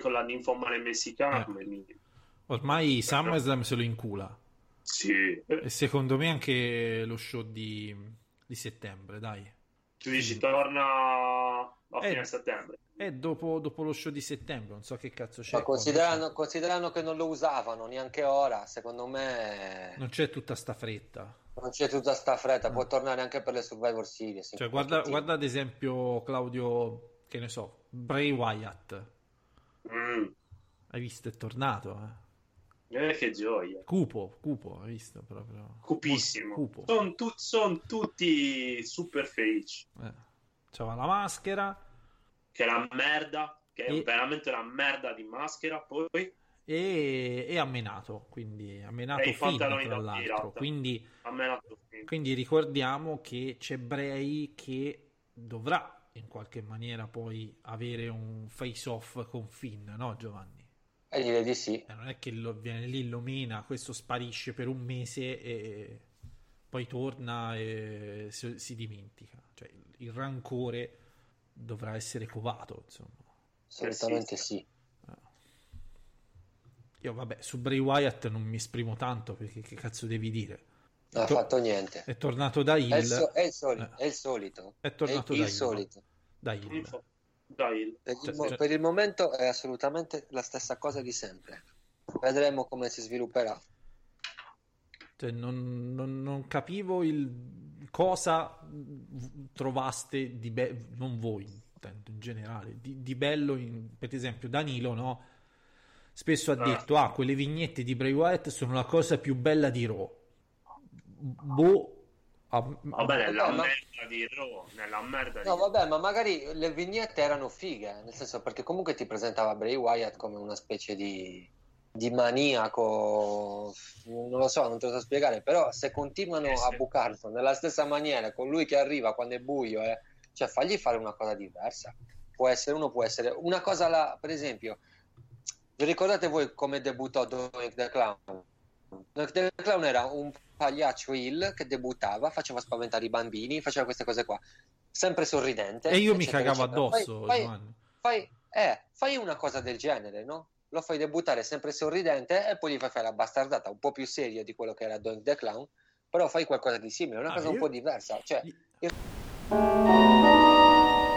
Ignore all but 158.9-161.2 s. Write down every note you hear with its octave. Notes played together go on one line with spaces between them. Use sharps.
G#3 A3 G4
F#3 B3 A#5
D4 D#4